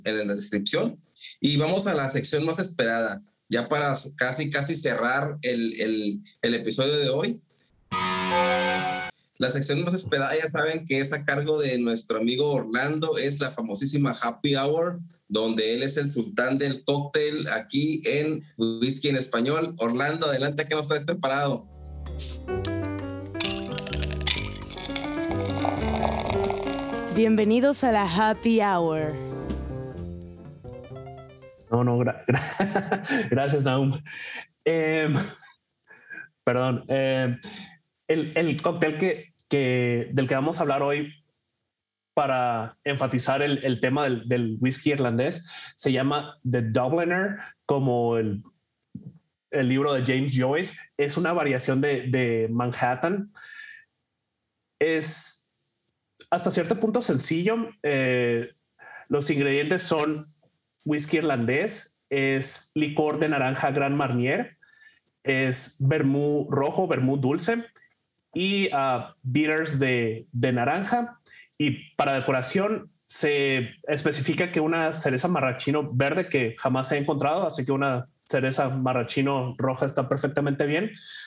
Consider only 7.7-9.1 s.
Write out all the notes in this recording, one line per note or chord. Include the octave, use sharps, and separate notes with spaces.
F#3 A#4 B5 D#6
C5 F#5 A5 C#7